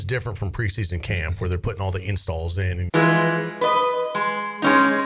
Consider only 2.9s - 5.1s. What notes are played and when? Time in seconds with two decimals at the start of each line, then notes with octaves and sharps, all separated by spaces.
2.94 E3 F3 G#3
3.61 B4 D#5
4.15 G#3
4.62 G#3 C#4 D#4